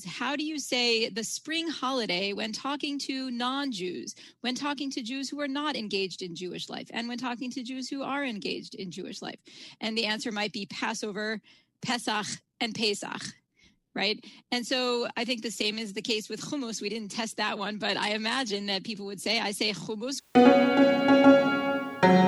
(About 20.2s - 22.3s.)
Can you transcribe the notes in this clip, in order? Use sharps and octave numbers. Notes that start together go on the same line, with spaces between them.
B3
C#4
C#4
C#4
C#4
F#3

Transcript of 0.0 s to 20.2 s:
How do you say the spring holiday when talking to non-Jews, when talking to Jews who are not engaged in Jewish life, and when talking to Jews who are engaged in Jewish life? And the answer might be Passover, Pesach, and Pesach right? And so I think the same is the case with hummus. We didn't test that one, but I imagine that people would say, I say hummus